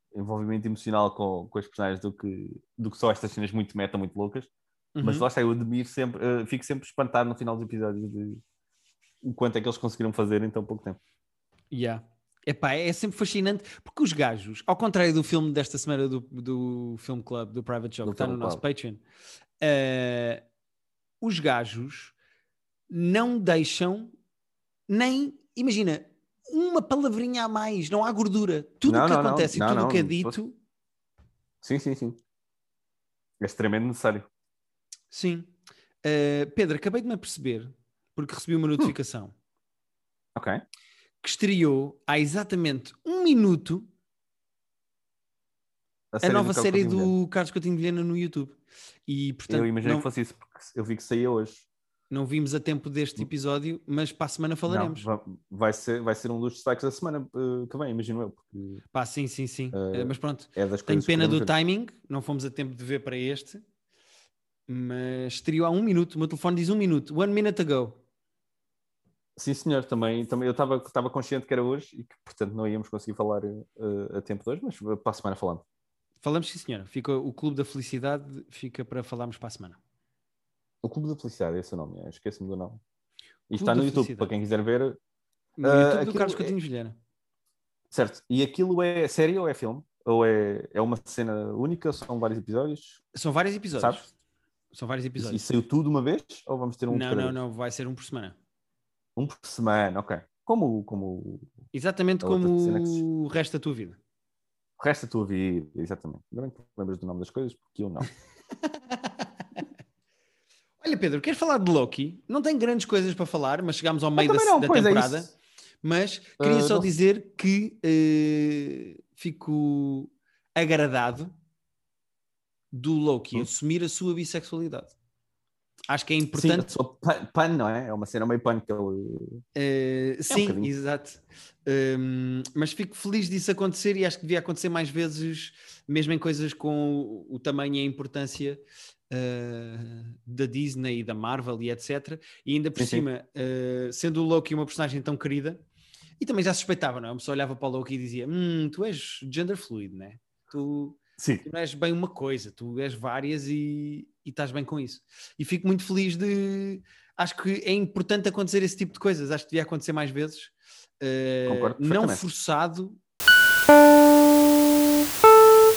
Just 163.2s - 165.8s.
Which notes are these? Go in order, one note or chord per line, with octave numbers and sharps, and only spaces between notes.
F#6
D4
A4